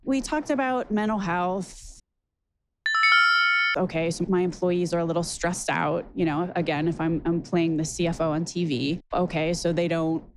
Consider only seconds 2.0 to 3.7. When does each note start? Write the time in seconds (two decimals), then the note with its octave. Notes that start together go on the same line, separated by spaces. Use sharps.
2.86 A6
2.95 E6
3.03 C#7
3.12 F6